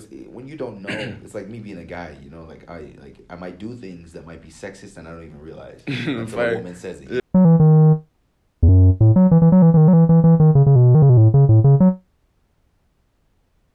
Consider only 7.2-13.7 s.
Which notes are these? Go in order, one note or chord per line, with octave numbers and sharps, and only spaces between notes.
F#3
E3
D#3
E2
F#2
A2
F#3
E3
E3
F#3
E3
E3
D#3
F#3
E3
E3
E3
D#3
C#3
C#3
B2
D#3
C#3
B2
A2
C#3
A2
C#3
F#3